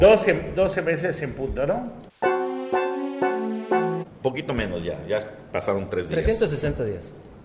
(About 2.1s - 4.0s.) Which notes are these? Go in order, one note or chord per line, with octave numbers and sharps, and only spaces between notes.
C4 F#4 C5 F#5 A5
C#4 F#4 C5 F#5 A5
A3 F#4 C5 F#5 A5
E3 F#4 C5 F#5 A5